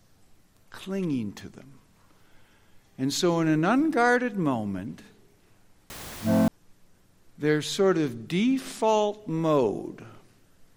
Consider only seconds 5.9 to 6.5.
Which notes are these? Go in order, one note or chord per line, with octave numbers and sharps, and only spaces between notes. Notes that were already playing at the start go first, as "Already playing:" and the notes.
G#2 F3 A3 C4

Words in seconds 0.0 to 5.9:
clinging to them. And so, in an unguarded moment,